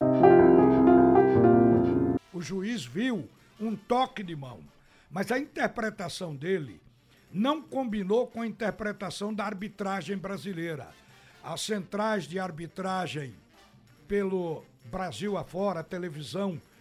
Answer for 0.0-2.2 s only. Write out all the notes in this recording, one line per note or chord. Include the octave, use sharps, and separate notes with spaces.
C3 D#4
F3 G4
F4
C2
C3 G#4
C2
F4
C2
C2 G4
A#2
F4
C2
F2
C#3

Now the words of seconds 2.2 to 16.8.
O juiz viu um toque de mão. Mas a interpretação dele não combinou com a interpretação da arbitragem brasileira. As centrais de arbitragem pelo Brasil afora, a televisão